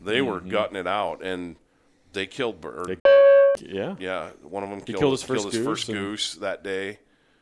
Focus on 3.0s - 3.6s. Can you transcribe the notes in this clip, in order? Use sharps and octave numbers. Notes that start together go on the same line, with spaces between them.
C#5